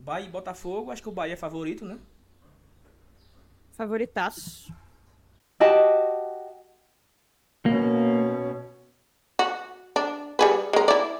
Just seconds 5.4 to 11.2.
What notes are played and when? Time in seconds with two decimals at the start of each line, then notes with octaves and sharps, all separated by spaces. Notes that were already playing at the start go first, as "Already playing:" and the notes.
5.60 F#4 G4 D#5 A5
7.66 B2 A#3 C#4
9.39 F#4
9.96 D4
10.39 G3 G#4 B4
10.73 G#3 A#4
10.88 E4 D5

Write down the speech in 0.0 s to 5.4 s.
Bahia e Botafogo, acho que o Bahia é favorito, né? Favoritaço.